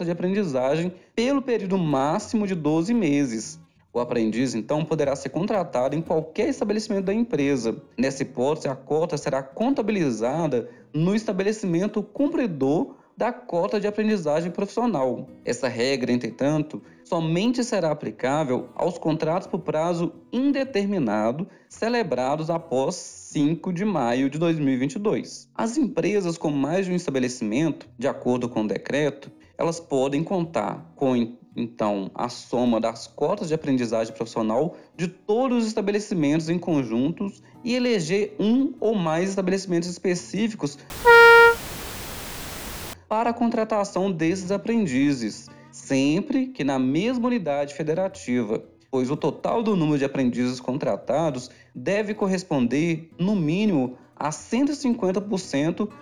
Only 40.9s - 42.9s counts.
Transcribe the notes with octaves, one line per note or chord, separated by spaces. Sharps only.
A#4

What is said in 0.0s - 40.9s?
de aprendizagem pelo período máximo de 12 meses, o aprendiz, então, poderá ser contratado em qualquer estabelecimento da empresa. Nessa hipótese, a cota será contabilizada no estabelecimento cumpridor da cota de aprendizagem profissional. Essa regra, entretanto, somente será aplicável aos contratos por prazo indeterminado celebrados após 5 de maio de 2022. As empresas com mais de um estabelecimento, de acordo com o decreto, elas podem contar com então a soma das cotas de aprendizagem profissional de todos os estabelecimentos em conjuntos e eleger um ou mais estabelecimentos específicos